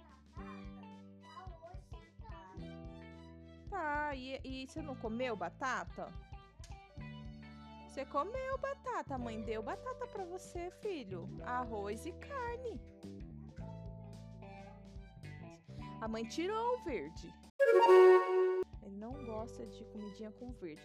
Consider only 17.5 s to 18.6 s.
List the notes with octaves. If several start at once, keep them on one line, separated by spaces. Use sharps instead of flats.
C#5
A#4
F#4
A#5
F#4